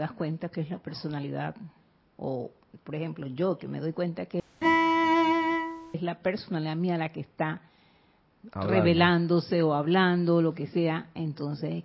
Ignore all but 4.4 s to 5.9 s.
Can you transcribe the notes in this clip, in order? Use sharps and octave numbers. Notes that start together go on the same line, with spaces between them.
E4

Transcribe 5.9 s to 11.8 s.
es la personalidad mía la que está Hablando. revelándose o hablando, lo que sea, entonces